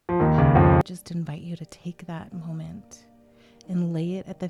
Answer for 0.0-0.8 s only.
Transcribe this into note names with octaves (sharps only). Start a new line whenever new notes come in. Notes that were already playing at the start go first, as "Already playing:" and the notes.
F3
D#2 D#3
C#2 C#3
F2 F3